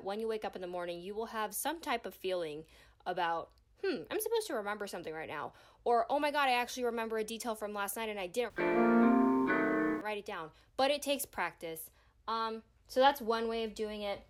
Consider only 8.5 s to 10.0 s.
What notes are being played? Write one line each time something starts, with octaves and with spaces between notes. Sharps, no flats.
F3 A3 D4
A#3
C3
D#3 F#3 A3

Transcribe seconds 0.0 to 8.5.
when you wake up in the morning, you will have some type of feeling about, hmm, I'm supposed to remember something right now. Or, oh my God, I actually remember a detail from last night and I didn't